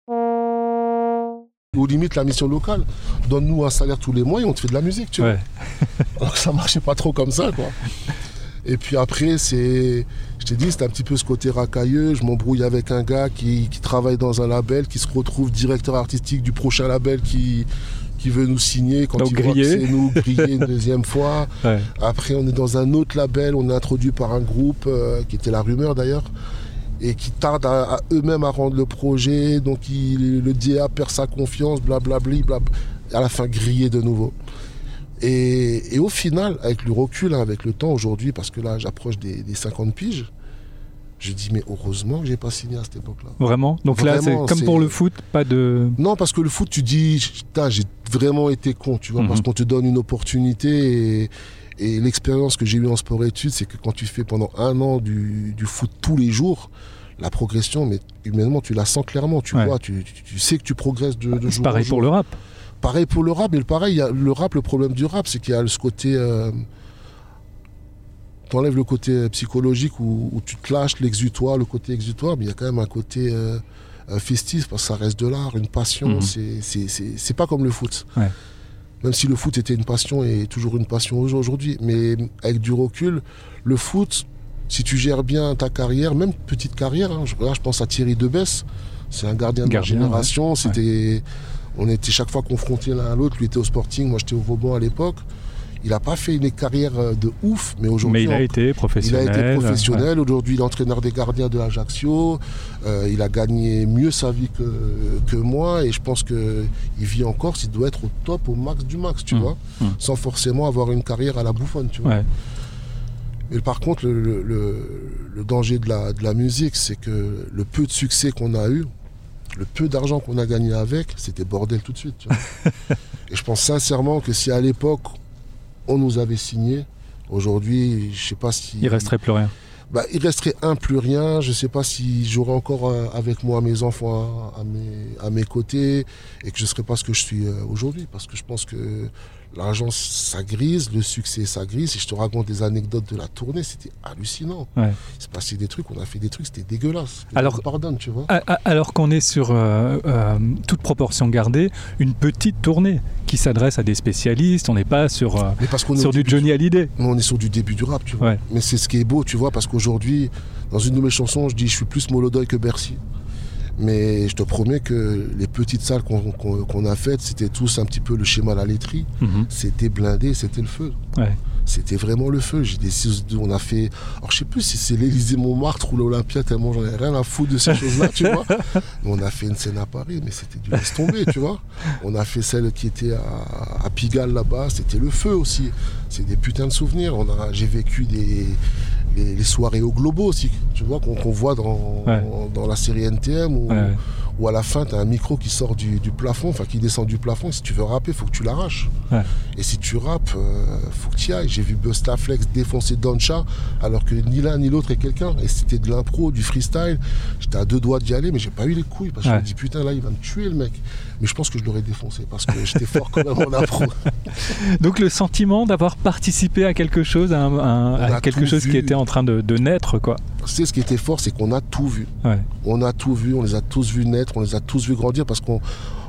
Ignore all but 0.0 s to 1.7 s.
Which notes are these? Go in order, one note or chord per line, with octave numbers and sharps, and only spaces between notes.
A#3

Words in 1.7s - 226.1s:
Ou limite la mission locale. Donne-nous un salaire tous les mois et on te fait de la musique, tu vois. Ouais. Alors que ça marchait pas trop comme ça, quoi. Et puis après, c'est. Je t'ai dit, c'était un petit peu ce côté racailleux. Je m'embrouille avec un gars qui, qui travaille dans un label, qui se retrouve directeur artistique du prochain label qui, qui veut nous signer quand Donc il voit que c'est nous, grillé une deuxième fois. Ouais. Après, on est dans un autre label, on est introduit par un groupe euh, qui était la rumeur d'ailleurs, et qui tarde à, à eux-mêmes à rendre le projet. Donc il- le DA perd sa confiance, blablabli, blab, et à la fin grillé de nouveau. Et, et au final, avec le recul, hein, avec le temps aujourd'hui, parce que là j'approche des, des 50 piges, je dis mais heureusement que j'ai pas signé à cette époque-là. Vraiment Donc là, c'est comme pour le foot, pas de. Non, parce que le foot, tu dis, j'ai vraiment été con, tu vois, Mhm. parce qu'on te donne une opportunité et, et l'expérience que j'ai eue en sport-études, c'est que quand tu fais pendant un an du, du foot tous les jours, la progression, mais humainement, tu la sens clairement, tu Ouais. vois, tu, tu- tu sais que tu progresses de, jour pareil en pour jour. le rap. Pareil pour le rap, mais le pareil, il y a le rap, le problème du rap, c'est qu'il y a ce côté. euh, t'enlèves le côté psychologique où, où tu te lâches, l'exutoire, le côté exutoire, mais il y a quand même un côté euh, euh, festif parce que ça reste de l'art, une passion. Mhm. C'est- pas comme le foot. Ouais. Même si le foot était une passion et toujours une passion aujourd'hui. Mais avec du recul, le foot, si tu gères bien ta carrière, même petite carrière, hein, là, je pense à Thierry Debesse, c'est un gardien de Gardien, génération. C'était, On était chaque fois confrontés l'un à l'autre. Lui était au Sporting, moi j'étais au Vauban à l'époque. Il n'a pas fait une carrière euh, de ouf, mais aujourd'hui. Mais il a été il a professionnel. été professionnel. Aujourd'hui, il est entraîneur des gardiens de Ajaccio. Euh, il a gagné mieux sa vie que, que moi. Et je pense qu'il vit encore s'il doit être au top, au max du max, tu Mm. vois. Mm. Sans forcément avoir une carrière à la bouffonne, tu vois. Ouais. Et par contre, le, le- le- le danger de la, de la musique, c'est que le peu de succès qu'on a eu, le peu d'argent qu'on a gagné avec, c'était bordel tout de suite. tu vois. Et je pense sincèrement que si à l'époque, on nous avait signé, aujourd'hui, je sais pas si. Il resterait plus rien. Bah, il resterait un plus rien. Je sais pas si j'aurais encore euh, avec moi mes enfants à, à mes, à mes côtés et que je serais pas ce que je suis euh, aujourd'hui. Parce que je pense que l'argent, ça grise, le succès, ça grise. Et je te raconte des anecdotes de la tournée, c'était hallucinant. Ouais. C'est passé des trucs, on a fait des trucs, c'était dégueulasse. Alors- pardonne, tu vois. Qu'on est sur euh, euh, toute proportion gardée, une petite tournée qui s'adresse à des spécialistes. On n'est pas sur, euh, Mais parce qu'on est sur du Johnny Hallyday. On est sur du début du rap, tu vois. Ouais. Mais c'est ce qui est beau, tu vois, parce qu'aujourd'hui, dans une de mes chansons, je dis je suis plus Molodoy que Bercy. Mais je te promets que les petites salles qu'on a faites, c'était tous un petit peu le schéma à la laiterie. Mhm. C'était blindé, c'était le feu. Ouais. C'était vraiment le feu. J'ai des on a fait. Alors je sais plus si c'est l'Élysée Montmartre ou l'Olympia, tellement j'en ai rien à foutre de ces choses-là, tu vois. Mais on a fait une scène à Paris, mais c'était du laisse tomber, tu vois. On a fait celle qui était à, à Pigalle là-bas, c'était le feu aussi. C'est des putains de souvenirs. J'ai vécu des les, les soirées au Globo aussi, tu vois, qu'on voit dans, Ouais. dans la série NTM où, Ouais, ouais. où à la fin tu as un micro qui sort du, du plafond, enfin qui descend du plafond. Si tu veux rapper, faut que tu l'arraches. Ouais. Et si tu rappes, euh, faut que tu y ailles. J'ai vu Bustaflex défoncer Doncha alors que ni l'un ni l'autre est quelqu'un. Et c'était de l'impro, du freestyle. J'étais à deux doigts d'y aller, mais j'ai pas eu les couilles parce que je me dis putain là il va me tuer le mec. Mais je pense que je l'aurais défoncé parce que j'étais fort quand même en impro. Donc le sentiment d'avoir participé à quelque chose, à, un- quelque chose vu. qui était en train de, de naître, quoi. c'est ce qui était fort, c'est qu'on a tout vu. Ouais. On a tout vu, on les a tous vus naître, on les a tous vus grandir parce qu'on